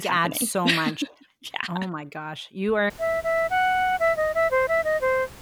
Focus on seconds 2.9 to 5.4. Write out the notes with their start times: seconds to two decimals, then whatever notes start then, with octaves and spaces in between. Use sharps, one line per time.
2.99 E5
3.24 E5
3.50 F#5
4.00 E5
4.17 D#5
4.35 E5
4.51 C5
4.69 E5
4.84 D#5
5.01 C5